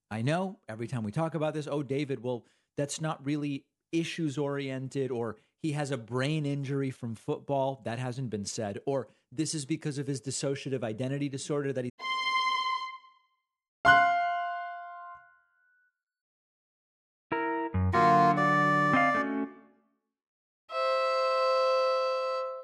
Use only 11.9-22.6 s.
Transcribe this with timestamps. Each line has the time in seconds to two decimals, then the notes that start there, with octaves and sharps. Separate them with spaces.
12.01 C6
13.85 F5 C6 F#6
17.32 E4 A#4
17.74 F#2
17.93 D3 F#3 A#3 F4 F#4
18.37 D5
18.93 C4 D#5 F5
19.14 A3 C#4 F#4
20.72 C5 E5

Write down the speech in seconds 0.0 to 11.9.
I know every time we talk about this, oh, David, well, that's not really issues oriented, or he has a brain injury from football. That hasn't been said. Or this is because of his dissociative identity disorder that he